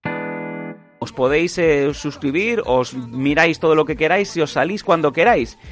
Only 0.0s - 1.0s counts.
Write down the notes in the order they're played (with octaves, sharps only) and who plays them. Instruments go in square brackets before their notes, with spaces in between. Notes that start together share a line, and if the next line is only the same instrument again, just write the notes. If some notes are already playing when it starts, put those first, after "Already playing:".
[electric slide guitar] E3 G#3 B3 D4